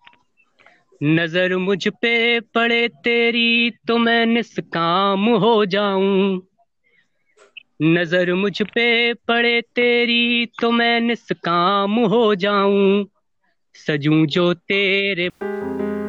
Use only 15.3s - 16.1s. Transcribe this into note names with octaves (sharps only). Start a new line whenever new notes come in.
G#3 G4
F2
G#3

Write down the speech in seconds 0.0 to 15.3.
नज़र मुझ पे पड़े तेरी तो मैं निष्काम हो जाऊँ। नज़र मुझ पे पड़े तेरी तो मैं निष्काम हो जाऊँ। सजूं जो तेरे